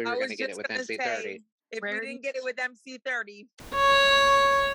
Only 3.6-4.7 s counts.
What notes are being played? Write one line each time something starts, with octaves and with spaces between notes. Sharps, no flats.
C#5